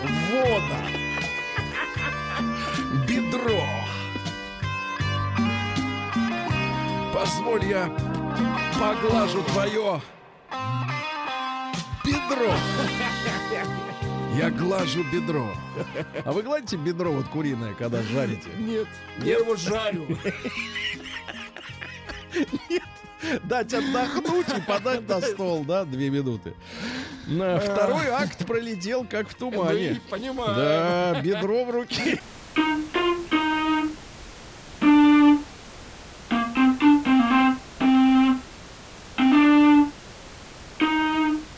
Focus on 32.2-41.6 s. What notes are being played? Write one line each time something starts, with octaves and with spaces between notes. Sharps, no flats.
D#4
F4
D#4
D4
A#3
C4
D4
C4
A#3
C4
C4
C4
D4
D#4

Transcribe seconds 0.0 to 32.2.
вода. Бедро. Позволь я поглажу твое бедро. Я глажу бедро. А вы гладите бедро вот куриное, когда жарите? Нет, я его жарю. Дать отдохнуть и подать на стол, да, две минуты. На второй акт пролетел как в тумане. Ну, понимаю. Да, бедро в руке.